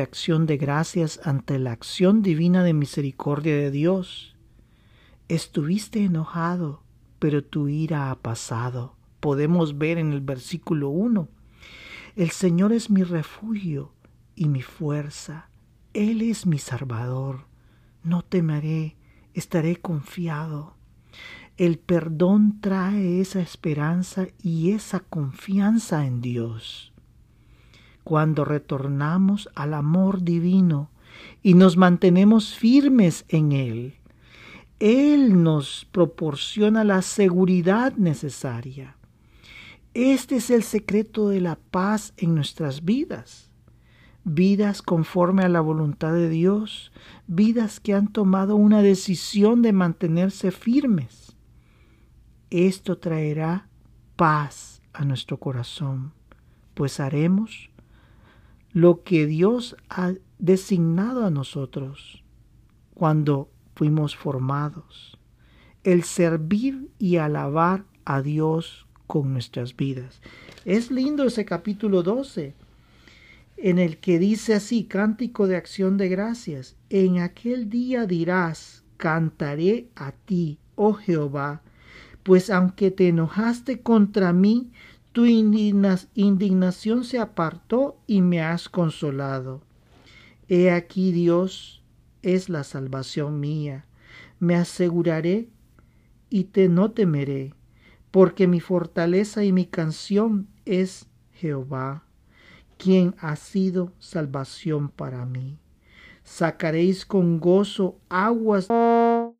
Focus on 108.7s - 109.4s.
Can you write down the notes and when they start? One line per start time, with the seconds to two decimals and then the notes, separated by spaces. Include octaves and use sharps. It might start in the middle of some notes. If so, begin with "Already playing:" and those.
Already playing: A#3